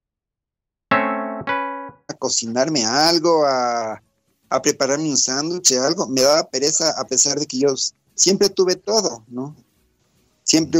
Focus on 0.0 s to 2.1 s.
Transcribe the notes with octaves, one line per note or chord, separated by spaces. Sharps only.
A3 C4 C#4 C#5 E5
C#4 B4